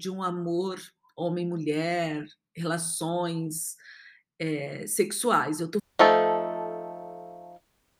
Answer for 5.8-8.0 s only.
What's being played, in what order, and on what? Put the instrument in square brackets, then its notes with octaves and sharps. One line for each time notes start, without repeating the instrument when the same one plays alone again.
[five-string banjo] F3 A3 D#4 A4